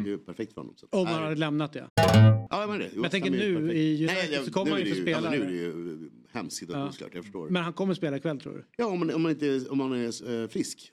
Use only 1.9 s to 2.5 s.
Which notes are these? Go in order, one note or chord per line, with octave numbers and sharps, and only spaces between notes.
E3
F#2
F2
A2